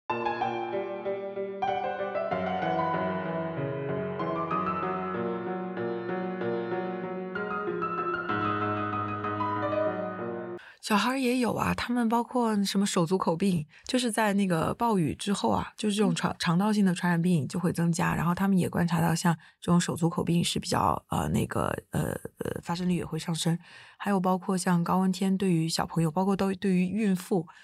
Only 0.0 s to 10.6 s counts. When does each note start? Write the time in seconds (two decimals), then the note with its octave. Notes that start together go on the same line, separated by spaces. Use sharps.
0.10 A#2 A5
0.25 G#5
0.41 A#2 G5
0.73 G3
1.05 G3
1.36 G3
1.62 G5
1.68 G3 F#5
1.84 C5
1.99 G3 D5
2.15 E5
2.31 F#2 F5
2.46 F#5
2.62 E3 F#5
2.79 B5
2.94 F#2
3.25 E3
3.57 C#3
3.89 F#2
4.19 E3 C6
4.36 D6
4.51 F#2 D#6
4.66 E6
4.83 F#3
5.14 A#2
5.46 F#3
5.77 A#2
6.09 F#3
6.41 A#2
6.71 F#3
7.03 F#3
7.35 G#3 F6
7.50 D#6
7.67 F3
7.82 E6
7.98 F3 E6
8.14 F6
8.29 G#2 E6
8.41 E6
8.45 D#6
8.61 G#2 E6
8.77 D#6
8.93 G#2 D#6
9.08 D#6
9.24 G#2 D#6
9.40 B5
9.56 G#2
9.62 D5
9.72 D#5
9.86 F#3
10.19 A#2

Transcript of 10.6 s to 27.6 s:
小孩也有啊，他们包括什么手足口病，就是在那个暴雨之后啊，就是这种肠肠道性的传染病就会增加，然后他们也观察到像这种手足口病是比较呃那个呃呃发生率也会上升，还有包括像高温天对于小朋友，包括都对于孕妇，